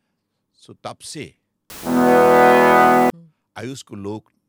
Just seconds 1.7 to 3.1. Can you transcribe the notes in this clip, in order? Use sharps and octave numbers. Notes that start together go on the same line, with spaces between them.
E2 B2 G#3 B3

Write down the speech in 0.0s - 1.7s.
so तब से